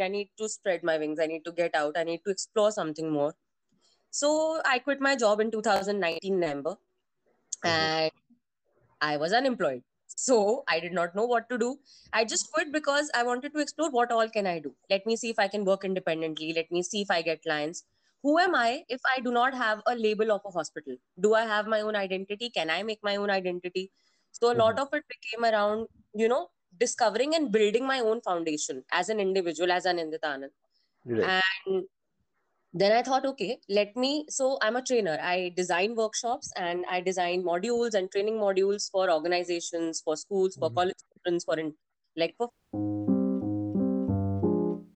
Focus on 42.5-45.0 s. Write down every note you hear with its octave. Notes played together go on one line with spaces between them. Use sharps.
G#2
G3 C4
G#2
G3 C4
G2
F3 G#3 D4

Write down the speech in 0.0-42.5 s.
I need to spread my wings. I need to get out. I need to explore something more so i quit my job in 2019 november Mm-hmm. and I was unemployed. So I did not know what to do. I just quit because I wanted to explore what all can I do. Let me see if I can work independently. Let me see if I get clients. Who am I if I do not have a label of a hospital? Do I have my own identity? Can I make my own identity? So a Mm-hmm. lot of it became around, you know, discovering and building my own foundation as an individual, as an Anand. Right. And then I thought, okay, let me. So I'm a trainer. I design workshops and I design modules and training modules for organizations, for schools, for Mm-hmm. college students, for in, like for